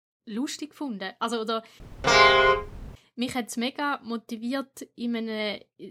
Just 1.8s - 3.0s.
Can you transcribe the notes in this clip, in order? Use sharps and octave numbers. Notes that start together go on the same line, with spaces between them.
C3 G#3 A#3